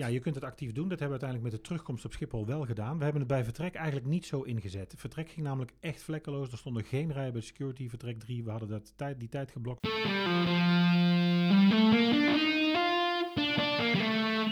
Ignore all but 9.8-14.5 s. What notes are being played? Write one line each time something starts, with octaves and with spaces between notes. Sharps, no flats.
A3
G3
F3
F3
G3
A3
A#3
D4
F4
D#4
F4
D4
D4
A#3
G3
A3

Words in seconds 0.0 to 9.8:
Ja, je kunt het actief doen. Dat hebben we uiteindelijk met de terugkomst op Schiphol wel gedaan. We hebben het bij vertrek eigenlijk niet zo ingezet. Vertrek ging namelijk echt vlekkeloos. Er stonden geen rijen bij security. Vertrek 3, we hadden dat tijd, die tijd geblokt.